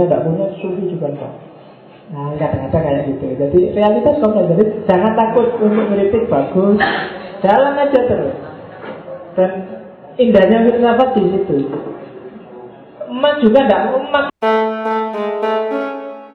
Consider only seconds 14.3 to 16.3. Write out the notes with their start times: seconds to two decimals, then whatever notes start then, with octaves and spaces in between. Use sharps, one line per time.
14.43 A3
14.85 A3
15.14 G#3
15.43 A3
15.71 C#4